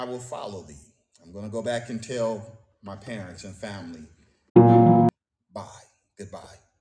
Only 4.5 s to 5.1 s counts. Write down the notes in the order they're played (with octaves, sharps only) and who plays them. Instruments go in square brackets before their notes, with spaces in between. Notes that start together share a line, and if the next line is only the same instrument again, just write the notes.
[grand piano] A#2 [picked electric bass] F#3
[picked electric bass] E3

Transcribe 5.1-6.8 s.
bye, goodbye,